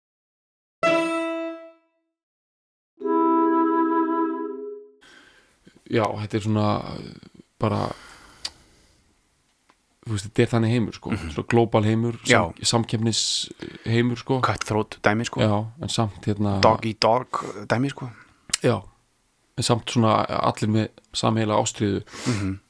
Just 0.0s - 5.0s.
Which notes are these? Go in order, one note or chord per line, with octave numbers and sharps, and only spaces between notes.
E4 E5
C4 E4 G4 G#4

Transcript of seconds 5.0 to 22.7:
já, þetta er svona bara veist, þetta er þannig heimur sko, svona global heimur sam, samkefnis heimur sko. Cutthroat dæmi, sko. Já, samt hérna dog eat dog dæmi, sko. Já, en samt svona allir með samheila ástriðu